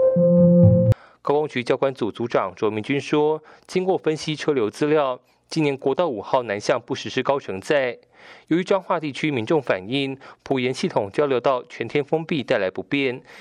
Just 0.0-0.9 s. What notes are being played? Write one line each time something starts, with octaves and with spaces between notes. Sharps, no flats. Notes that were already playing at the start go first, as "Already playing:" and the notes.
Already playing: C5
F3
F3
A2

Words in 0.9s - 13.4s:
高工局交管组组长卓明君说：“经过分析车流资料，今年国道五号南向不实施高承载。由于彰化地区民众反映普盐系统交流道全天封闭带来不便，